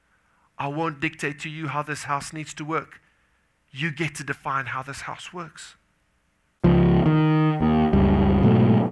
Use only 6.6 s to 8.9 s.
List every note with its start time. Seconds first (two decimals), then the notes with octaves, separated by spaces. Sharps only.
6.64 C#2 F3
7.06 D#3
7.61 D#2
7.93 F#1 C#2 G3
8.43 G#2 B2 F#3 A3